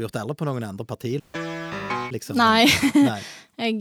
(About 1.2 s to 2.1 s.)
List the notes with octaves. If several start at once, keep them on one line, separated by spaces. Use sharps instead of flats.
E3 E4 D5
G#1 G3
B2 G#5 C6 C#7